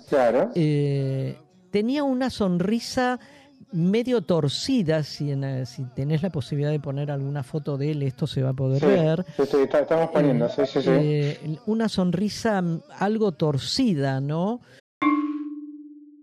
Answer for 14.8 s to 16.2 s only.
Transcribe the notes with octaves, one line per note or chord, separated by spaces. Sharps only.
D4 D#4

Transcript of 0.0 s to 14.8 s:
Claro. Eh, tenía una sonrisa medio torcida, si, en, si tenés la posibilidad de poner alguna foto de él, esto se va a poder ver. Sí, estamos poniendo, sí, sí, eh, una sonrisa algo torcida, ¿no?